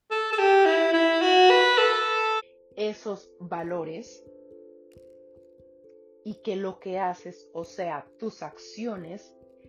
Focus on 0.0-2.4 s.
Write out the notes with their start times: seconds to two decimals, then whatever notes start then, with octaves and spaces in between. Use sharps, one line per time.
0.11 A4
0.33 A4
0.39 G4
0.66 E4
0.93 E4
1.22 F#4
1.50 B4
1.78 A4